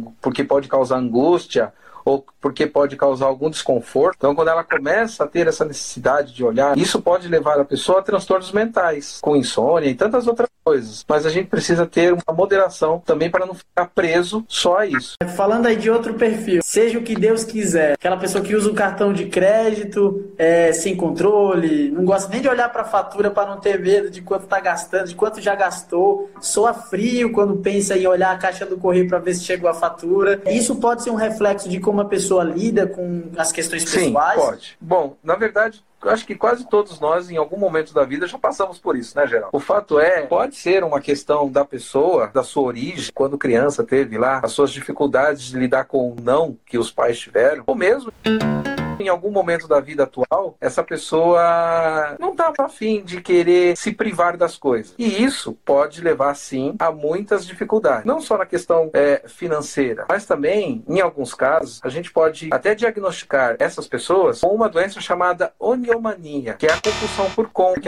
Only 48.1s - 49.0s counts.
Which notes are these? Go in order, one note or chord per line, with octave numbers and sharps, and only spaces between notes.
A3
D2
C#4
D#2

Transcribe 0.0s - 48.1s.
porque pode causar angústia ou porque pode causar algum desconforto. Então, quando ela começa a ter essa necessidade de olhar, isso pode levar a pessoa a transtornos mentais, com insônia e tantas outras coisas. Mas a gente precisa ter uma moderação também para não ficar preso só a isso. Falando aí de outro perfil, seja o que Deus quiser, aquela pessoa que usa o cartão de crédito é, sem controle, não gosta nem de olhar para a fatura para não ter medo de quanto está gastando, de quanto já gastou, soa frio quando pensa em olhar a caixa do correio para ver se chegou a fatura. Isso pode ser um reflexo de como a pessoa lida com as questões pessoais? Sim, pode. Bom, na verdade, eu acho que quase todos nós, em algum momento da vida, já passamos por isso, né, Geraldo? O fato é, pode ser uma questão da pessoa, da sua origem, quando criança teve lá as suas dificuldades de lidar com o não que os pais tiveram, ou mesmo